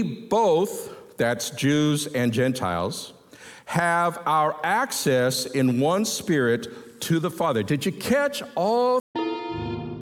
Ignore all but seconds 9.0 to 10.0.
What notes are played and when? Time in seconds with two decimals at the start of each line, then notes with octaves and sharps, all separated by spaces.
9.16 E4 F4 A4
9.52 G#1 D#2 B2